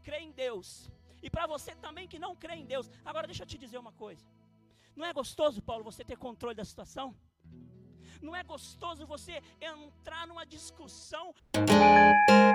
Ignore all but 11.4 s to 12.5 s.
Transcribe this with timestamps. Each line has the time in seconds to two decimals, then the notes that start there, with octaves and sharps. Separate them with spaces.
11.54 D#2 G#2
11.67 F2 G#3 D4
11.81 G#5 D7 D#7
11.96 G#6 A6 D7
12.28 G#3 A#4 C5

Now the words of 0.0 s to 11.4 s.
crê em Deus e para você também que não crê em Deus. Agora deixa eu te dizer uma coisa. Não é gostoso, Paulo, você ter controle da situação? Não é gostoso você entrar numa discussão,